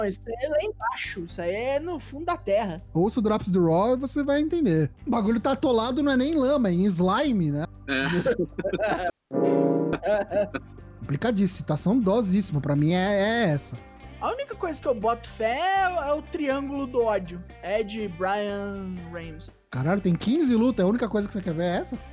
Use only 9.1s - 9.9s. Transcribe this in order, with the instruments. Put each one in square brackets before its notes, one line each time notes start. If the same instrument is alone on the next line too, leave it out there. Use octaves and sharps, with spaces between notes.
[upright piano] E2 E3 G3 A#3 D4 [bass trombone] C#3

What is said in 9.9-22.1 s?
Complicadíssimo. Situação dosíssima. Pra mim é, é essa. A única coisa que eu boto fé é, é o triângulo do ódio. Ed, Brian, Reigns. Caralho, tem 15 lutas. A única coisa que você quer ver é essa?